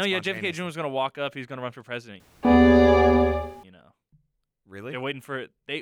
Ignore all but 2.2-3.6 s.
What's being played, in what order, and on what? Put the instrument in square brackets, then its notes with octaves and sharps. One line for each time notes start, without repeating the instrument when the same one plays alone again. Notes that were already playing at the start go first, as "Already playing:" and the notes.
[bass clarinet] D#2 [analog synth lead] B3 [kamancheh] G#4 D5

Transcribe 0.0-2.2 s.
No, yeah, JFK Jr. was going to walk up. He's going to run for president.